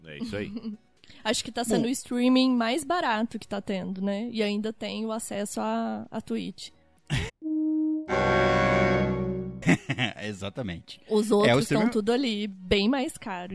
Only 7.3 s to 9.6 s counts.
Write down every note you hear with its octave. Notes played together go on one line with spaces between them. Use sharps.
D#4
C2 G2 B2 F3 F#3 C#5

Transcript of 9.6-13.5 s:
Exatamente. Os É, outros streaming- estão tudo ali bem mais caro.